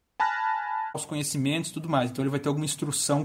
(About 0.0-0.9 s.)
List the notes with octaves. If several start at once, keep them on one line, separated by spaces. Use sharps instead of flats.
G#5 A5 B5 F6 F#6 A#6